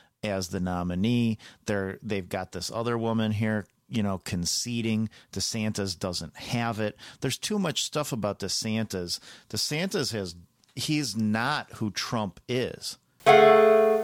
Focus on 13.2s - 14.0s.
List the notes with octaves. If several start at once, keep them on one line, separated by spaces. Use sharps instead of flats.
A3 G#4 F5 F#5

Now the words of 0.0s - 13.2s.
as the nominee. They're they've got this other woman here, you know, conceding. DeSantis doesn't have it. There's too much stuff about DeSantis. DeSantis has he's not who Trump is.